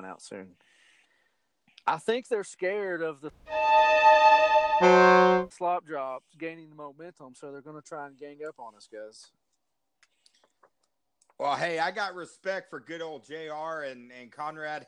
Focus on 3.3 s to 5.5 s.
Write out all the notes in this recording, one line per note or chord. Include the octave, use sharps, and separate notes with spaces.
D#5 A5
F#3 C5